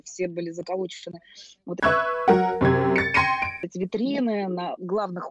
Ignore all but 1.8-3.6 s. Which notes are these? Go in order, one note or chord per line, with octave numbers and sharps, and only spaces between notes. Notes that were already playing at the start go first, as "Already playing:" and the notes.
B4 E5 C#6 E6 F#6 G#6
F#3 A#4 F#5
F#2 C3 G4 G#6
A6 C#7
G5 C6 G#6 A#6 C#7 D#7
D7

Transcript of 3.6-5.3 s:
эти витрины на главных